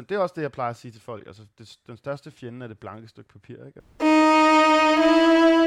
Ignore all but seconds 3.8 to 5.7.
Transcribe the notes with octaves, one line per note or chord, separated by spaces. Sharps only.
D#4
E4